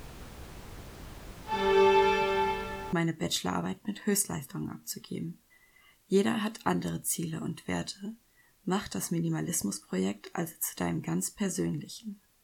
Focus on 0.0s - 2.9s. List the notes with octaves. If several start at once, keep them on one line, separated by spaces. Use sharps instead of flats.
G3 A4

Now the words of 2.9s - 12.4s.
meine Bachelorarbeit mit Höchstleistungen abzugeben. Jeder hat andere Ziele und Werte. Mach das Minimalismusprojekt also zu deinem ganz persönlichen.